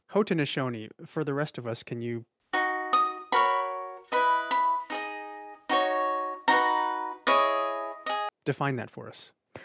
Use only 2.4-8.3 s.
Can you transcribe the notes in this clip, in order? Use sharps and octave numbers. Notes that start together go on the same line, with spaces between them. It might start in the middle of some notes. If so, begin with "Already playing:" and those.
D#4 F#4
D#6
F#4 A#4 C#5 B5
E4 B4 D#5 B5
B5
D#4 G#4 D#5
D#4 F#4 C#5
D#4 F#4 B4 A#5
E4 G#4 C#5 D#5
G#4 D#5